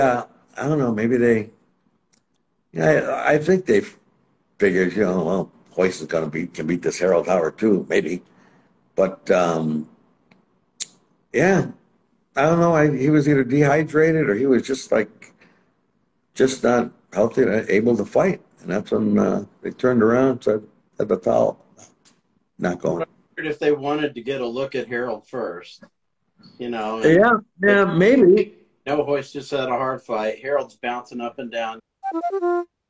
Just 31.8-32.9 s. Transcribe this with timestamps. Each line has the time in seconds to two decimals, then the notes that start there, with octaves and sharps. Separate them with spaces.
32.04 G5
32.13 E4
32.22 F5
32.31 G4
32.41 F4